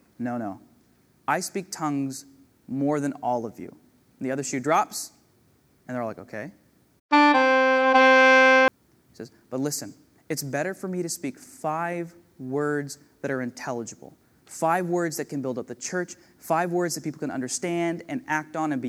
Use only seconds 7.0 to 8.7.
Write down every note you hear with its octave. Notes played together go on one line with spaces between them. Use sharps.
D4
C4
C4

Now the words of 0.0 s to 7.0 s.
No, no. I speak tongues more than all of you. And the other shoe drops, and they're all like, Okay.